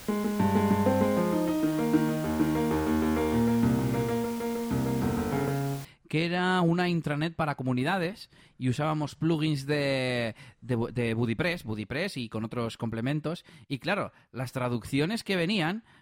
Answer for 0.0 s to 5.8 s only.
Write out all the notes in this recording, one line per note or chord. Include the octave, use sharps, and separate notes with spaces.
G#3
G#3
G2
G#3
G2
C4
G#3
F3
D#4
D#4
D#3
A#3
D#3
D#4
D#2
D#3
A#3
D#2
D#2
D#2
A#3
A#2
A#3
C2
A#2
A#3
A#3
A#3
A#3
A#3
C2
A#3
G1
G1
C#3
C#3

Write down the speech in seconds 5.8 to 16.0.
que era una intranet para comunidades y usábamos plugins de, de, de BuddyPress, BuddyPress y con otros complementos. Y claro, las traducciones que venían